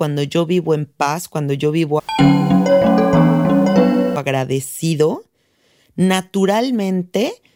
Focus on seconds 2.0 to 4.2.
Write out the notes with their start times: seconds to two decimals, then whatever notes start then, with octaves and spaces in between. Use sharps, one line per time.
2.09 A5
2.19 D3 F#3 C#4 G5
2.50 F#3 C#4
2.66 C#5
2.82 F#3 A3 C#4
2.98 A4
3.13 E3 B3 D4 C#5
3.45 G3 C#4
3.66 C#5
3.76 F#3 B3 D4 B4